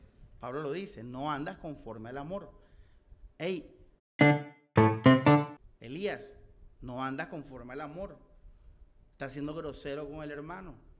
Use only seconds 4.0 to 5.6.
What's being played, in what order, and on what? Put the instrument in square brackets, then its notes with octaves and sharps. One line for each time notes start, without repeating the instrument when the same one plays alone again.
[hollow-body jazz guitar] D3 D4
A2 A3
C3 C4
D3 D4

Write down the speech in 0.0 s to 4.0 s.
Pablo lo dice, no andas conforme al amor. Hey,